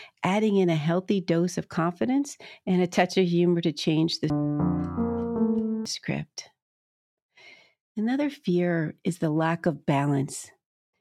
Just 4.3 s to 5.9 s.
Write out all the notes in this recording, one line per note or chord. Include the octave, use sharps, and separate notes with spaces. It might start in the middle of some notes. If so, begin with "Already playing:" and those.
Already playing: D3
F2
A#3
A3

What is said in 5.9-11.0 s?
script. Another fear is the lack of balance.